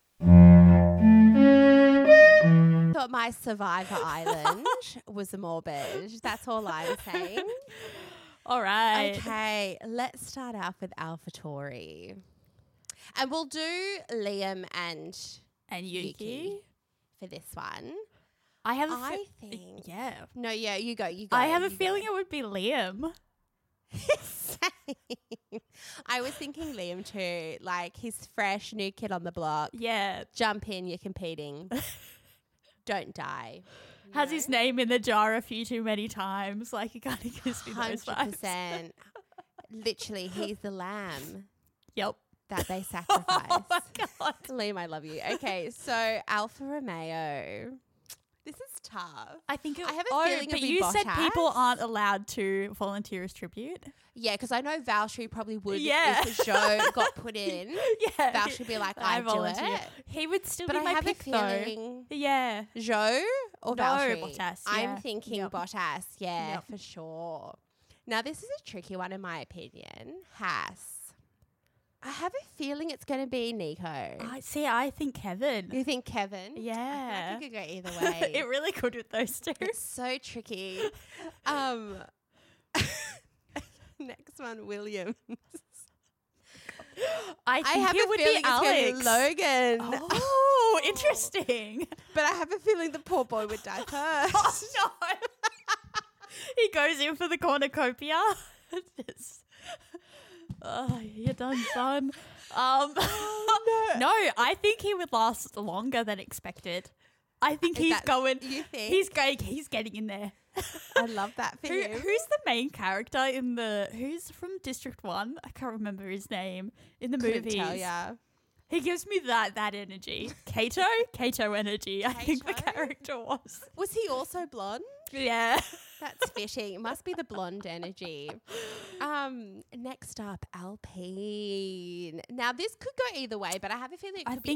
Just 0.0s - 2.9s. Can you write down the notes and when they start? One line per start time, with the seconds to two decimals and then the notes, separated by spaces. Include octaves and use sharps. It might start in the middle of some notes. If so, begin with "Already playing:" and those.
0.24 F2
0.99 A3
1.37 C#4
2.08 D#5
2.45 E3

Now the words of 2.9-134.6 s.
thought my Survivor Island was a morbid. That's all I'm saying. All right. Okay, let's start off with AlphaTauri. And we'll do Liam and And Yuki. Yuki. for this one. I have a I fe- think. yeah. No, yeah, you go. You go. I have a feeling go. it would be Liam. I was thinking Liam too. Like he's fresh, new kid on the block. Yeah. Jump in, you're competing. Don't die. Has know? his name in the jar a few too many times. Like, it kind of gives me those vibes. Literally, he's the lamb Yep. that they sacrifice. Oh my God. Liam, I love you. Okay, so Alfa Romeo. This is tough. I think it, I have a oh, feeling but you said people aren't allowed to volunteer as tribute. Yeah, because I know Valtteri probably would Yeah. if the show got put in. Yeah. Val would be like, I do volunteer. it. He would still But be I my have pick a feeling though. Yeah. Zhou or No, Valtteri? Bottas, yeah. I'm thinking Yep. Bottas. Yeah, Yep. for sure. Now this is a tricky one in my opinion. Haas. I have a feeling it's going to be Nico. I see. I think Kevin. you think Kevin? Yeah. I think it could go either way. it really could with those two. It's so tricky. Um, next one, Williams. I I have it a would feeling be it's going to Alex. be Logan. Oh, interesting. But I have a feeling the poor boy would die first. Oh no. he goes in for the cornucopia. Just, oh, you're done, son. Um, Oh, no. I think he would last longer than expected. I think Is he's that- going. you think? he's going? He's getting in there. I love that for Who, you. who's the main character in the? Who's from District One? I can't remember his name in the Couldn't movies. tell ya. He gives me that that energy. Cato, Cato energy. I think the Cato? character was. Was he also blonde? Yeah. That's fitting. It must be the blonde energy. Um, next up, Alpine. Now this could go either way, but I have a feeling it could I be